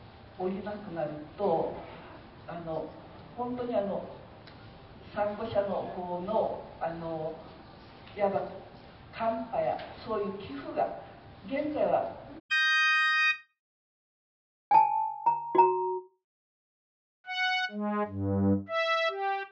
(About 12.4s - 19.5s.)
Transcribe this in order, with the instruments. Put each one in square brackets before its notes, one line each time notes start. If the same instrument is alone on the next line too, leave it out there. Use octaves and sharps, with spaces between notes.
[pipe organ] D#6 G6 A#6
[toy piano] G#5 A5
A#5
F#4 A#5
[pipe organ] F#5
G#3
G2
E5
G4